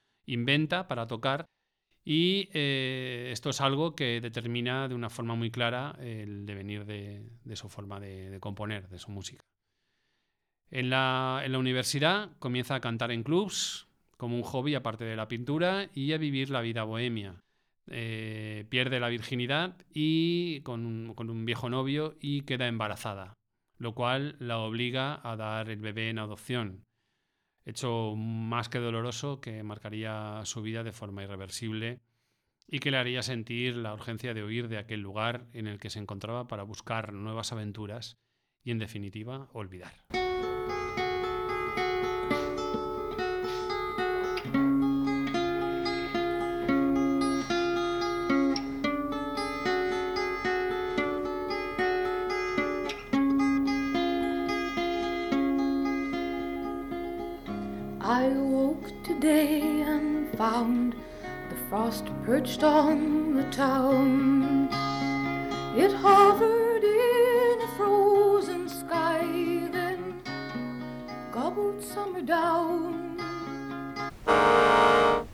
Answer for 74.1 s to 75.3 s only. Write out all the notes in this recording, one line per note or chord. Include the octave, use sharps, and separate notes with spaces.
G#2 D3 D#3 A#3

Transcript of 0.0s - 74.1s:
inventa para tocar y eh, esto es algo que determina de una forma muy clara el devenir de, su forma de, de, componer, de su música. En la, en la universidad comienza a cantar en clubs como un hobby aparte de la pintura y a vivir la vida bohemia. Eh, pierde la virginidad y con con un viejo novio y queda embarazada, lo cual la obliga a dar el bebé en adopción hecho más que doloroso que marcaría su vida de forma irreversible y que le haría sentir la urgencia de huir de aquel lugar en el que se encontraba para buscar nuevas aventuras y, en definitiva, olvidar. Found the frost perched on the town. It hovered in a frozen sky, then gobbled summer down.